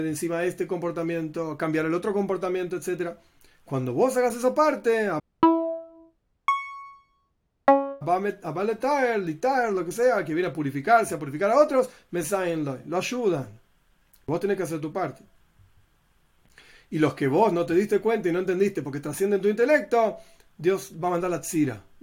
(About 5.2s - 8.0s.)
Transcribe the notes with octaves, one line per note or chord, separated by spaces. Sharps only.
E4
C#6
C#4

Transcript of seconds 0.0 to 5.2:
de encima este comportamiento, cambiar el otro comportamiento, etc. Cuando vos hagas esa parte, a